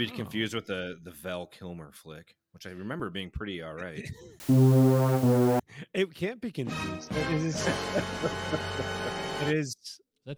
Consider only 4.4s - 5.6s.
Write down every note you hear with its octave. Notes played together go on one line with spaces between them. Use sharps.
C3
B2